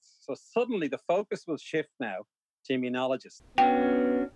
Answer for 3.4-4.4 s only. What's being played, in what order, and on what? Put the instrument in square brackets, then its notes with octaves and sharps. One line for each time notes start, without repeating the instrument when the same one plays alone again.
[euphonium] B3 [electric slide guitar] C#4 D4 F#4 [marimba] G5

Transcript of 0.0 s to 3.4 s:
So suddenly, the focus will shift now to immunologists.